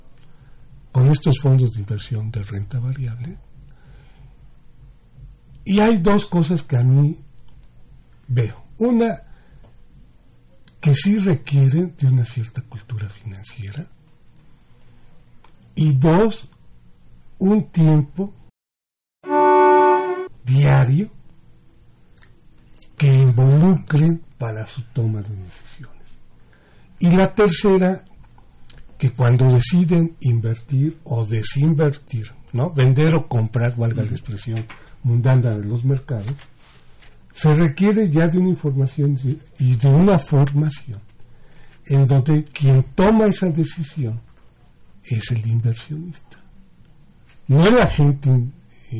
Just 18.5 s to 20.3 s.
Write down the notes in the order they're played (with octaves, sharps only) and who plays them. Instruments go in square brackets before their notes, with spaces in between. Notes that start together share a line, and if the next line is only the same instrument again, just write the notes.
[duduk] D4 [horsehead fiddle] F#4